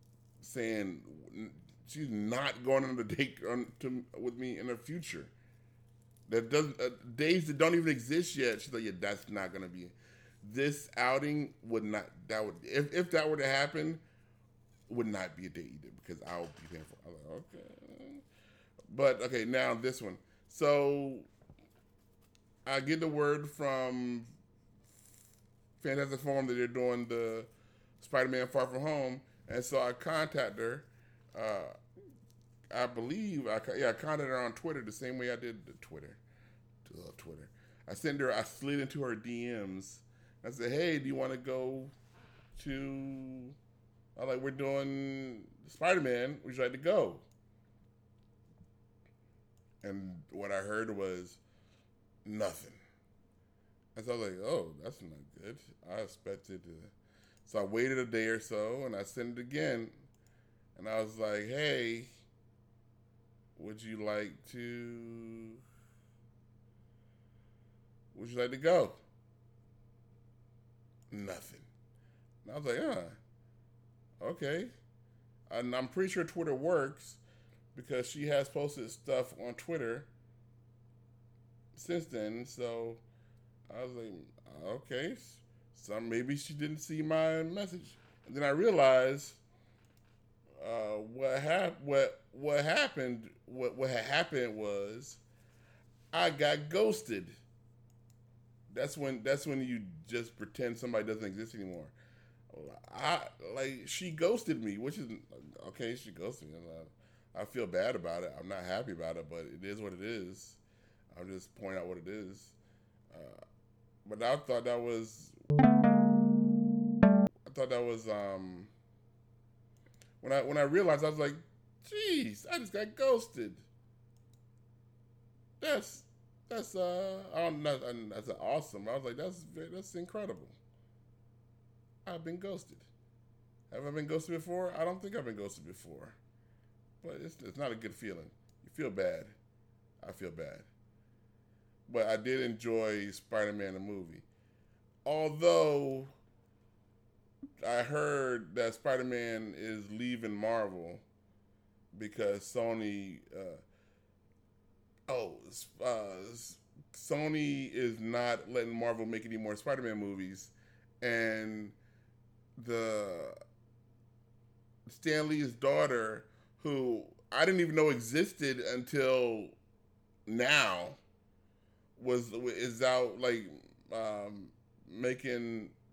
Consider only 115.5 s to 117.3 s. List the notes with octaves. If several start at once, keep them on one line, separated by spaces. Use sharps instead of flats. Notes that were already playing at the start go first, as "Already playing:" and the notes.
Already playing: D3
C4
A3 B3
G#3 A#3
G3 A3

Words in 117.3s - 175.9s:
I thought that was um when I when I realized I was like Jeez, I just got ghosted. That's that's uh I don't know that's awesome. I was like that's that's incredible. I've been ghosted. Have I been ghosted before? I don't think I've been ghosted before. But it's it's not a good feeling. You feel bad. I feel bad. But I did enjoy Spider-Man the movie. Although I heard that Spider-Man is leaving Marvel because Sony. Uh, oh, uh, Sony is not letting Marvel make any more Spider-Man movies, and the Stan Lee's daughter, who I didn't even know existed until now, was is out like um, making